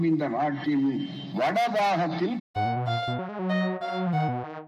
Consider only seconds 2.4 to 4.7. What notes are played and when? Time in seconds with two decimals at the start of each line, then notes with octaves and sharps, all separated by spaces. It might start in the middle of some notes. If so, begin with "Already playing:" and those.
2.55 G#2 F#5
2.66 A#2
2.76 B2
2.87 A#2 F5
3.08 B2
3.19 F#3
3.29 G#3
3.39 F#3
3.50 D#5
3.81 F#3 F5
4.07 F3
4.13 D#3 F#5
4.28 B2
4.44 D#3